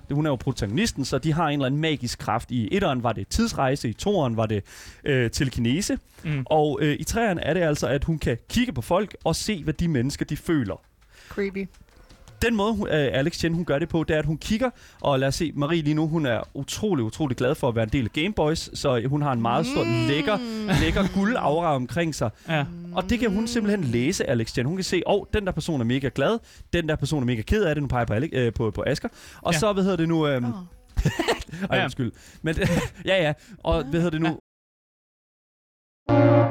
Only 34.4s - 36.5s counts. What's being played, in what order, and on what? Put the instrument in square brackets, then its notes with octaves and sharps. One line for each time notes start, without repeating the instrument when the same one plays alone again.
[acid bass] A#2 [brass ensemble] C#4 [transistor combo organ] D4 F4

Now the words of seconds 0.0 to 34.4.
Hun er jo protagonisten, så de har en eller anden magisk kraft. I etteren var det tidsrejse, i toeren var det øh, telekinese, Mm. og øh, i træerne er det altså, at hun kan kigge på folk og se, hvad de mennesker de føler Creepy. Den måde, hun, øh, Alex Chen hun gør det på, det er, at hun kigger, og lad os se, Marie lige nu, hun er utrolig, utrolig glad for at være en del af Gameboys, så hun har en meget stor, Mm. lækker, lækker guldaura omkring sig. Ja. Og det kan hun simpelthen læse, Alex Chen. Hun kan se, åh, oh, den der person er mega glad, den der person er mega ked af det, nu peger jeg på, Alex, øh, på, på Asger. Og Ja. så, hvad hedder det nu, øhm, Oh. ej, Ja. undskyld. Men, ja, ja. Og hvad hedder det nu?